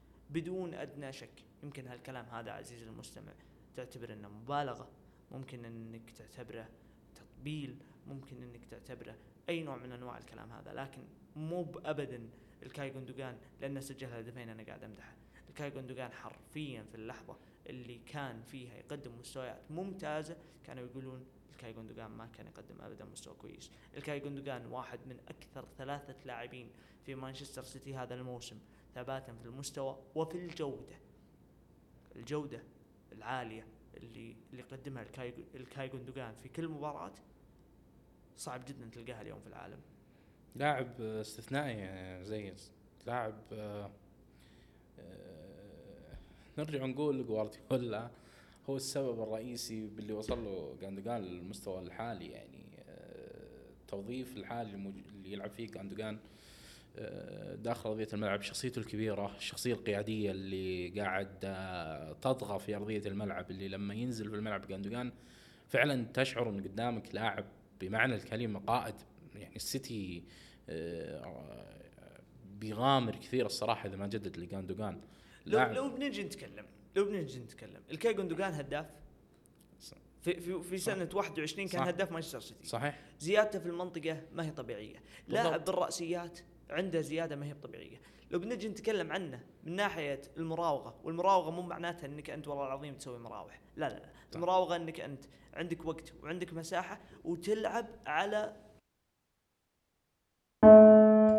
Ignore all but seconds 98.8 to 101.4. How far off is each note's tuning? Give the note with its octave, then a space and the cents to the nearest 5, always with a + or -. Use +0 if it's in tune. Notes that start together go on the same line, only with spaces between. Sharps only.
A3 -35